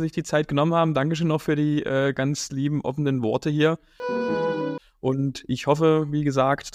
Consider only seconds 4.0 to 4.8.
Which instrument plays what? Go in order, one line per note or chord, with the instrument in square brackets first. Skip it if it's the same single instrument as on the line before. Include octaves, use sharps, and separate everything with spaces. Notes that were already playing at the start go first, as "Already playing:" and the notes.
Already playing: [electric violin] B4
[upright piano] G3 A#3
E3 G#3
D#3 G3
C#4